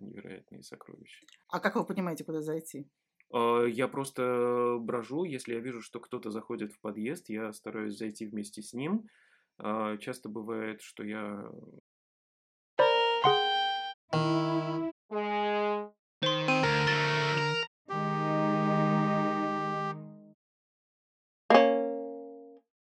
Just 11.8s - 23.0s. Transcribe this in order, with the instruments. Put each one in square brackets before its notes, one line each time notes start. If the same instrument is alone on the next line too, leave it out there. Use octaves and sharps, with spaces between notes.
[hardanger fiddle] A#4 [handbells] C5 D5 B5
[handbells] G#4 F#5 C6 [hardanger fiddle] G5
[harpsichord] D#3 [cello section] E4
[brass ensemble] G#3
[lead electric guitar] D#3 [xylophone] C5 C6
[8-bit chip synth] C4 [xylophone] D#7
[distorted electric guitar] D2 [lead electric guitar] D3 [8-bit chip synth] A#4
[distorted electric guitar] F#3 A3 [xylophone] A6
[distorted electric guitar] A#5
[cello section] D#3 G#3 D#4 [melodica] G4
[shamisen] A#3 C#4